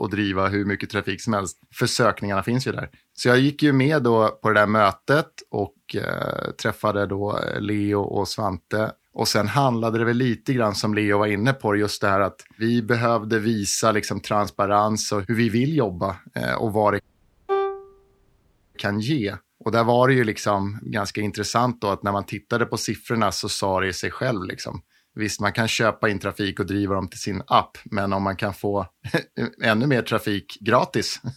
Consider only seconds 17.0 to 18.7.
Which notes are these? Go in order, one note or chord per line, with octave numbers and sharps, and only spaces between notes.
G4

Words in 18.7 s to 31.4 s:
kan ge. Och där var det ju liksom ganska intressant då att när man tittade på siffrorna så sa det sig själv liksom. Visst, man kan köpa in trafik och driva dem till sin app, men om man kan få ännu mer trafik gratis